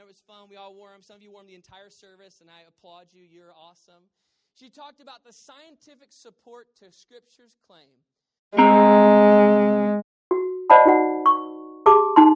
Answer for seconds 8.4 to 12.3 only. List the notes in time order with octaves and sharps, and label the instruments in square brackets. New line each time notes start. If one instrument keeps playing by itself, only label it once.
[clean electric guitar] C2 C4 A#5 [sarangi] G#3
[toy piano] F#4
C5 D5 D#5 F#5 A5 B5
D#4 F#4 F#5
C#6
G4 G#4 A5 D6
D#4 A5 C6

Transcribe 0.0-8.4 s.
was fun. We all wore them. Some of you wore them the entire service, and I applaud you. You're awesome. She talked about the scientific support to Scripture's claim